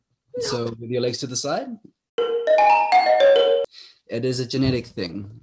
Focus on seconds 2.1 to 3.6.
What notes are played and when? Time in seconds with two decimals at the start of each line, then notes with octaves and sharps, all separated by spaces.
2.18 A#4
2.47 D#5
2.58 G#5
2.70 A#5
2.92 F#5
3.06 D#5
3.20 C#5
3.36 A#4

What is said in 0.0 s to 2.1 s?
No. So with your legs to the side,